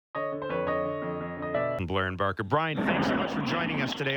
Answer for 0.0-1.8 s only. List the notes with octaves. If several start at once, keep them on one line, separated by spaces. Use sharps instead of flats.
D3 C#5 D#5
D3
C5
F2 B4 C#5
D3 C#5 D#5
D3
F2
F2
D3
D#5
B2 D5 E5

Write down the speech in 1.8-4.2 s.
in Blair and Barker. Brian, thanks so much for joining us today.